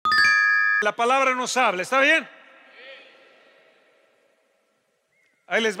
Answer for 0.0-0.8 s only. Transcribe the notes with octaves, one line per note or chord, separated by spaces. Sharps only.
D#6
A6
G#6
D7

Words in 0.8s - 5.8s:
la palabra nos hable. ¿Está bien? Ahí les